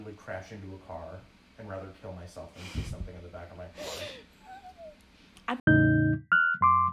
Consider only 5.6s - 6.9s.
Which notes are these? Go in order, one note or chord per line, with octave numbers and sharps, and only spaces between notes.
E2 A2 C#3 D#4 G6
F6 F#6
F#2 C6 D6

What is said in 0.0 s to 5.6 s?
would crash into a car and rather kill myself than see something in the back of my car. I've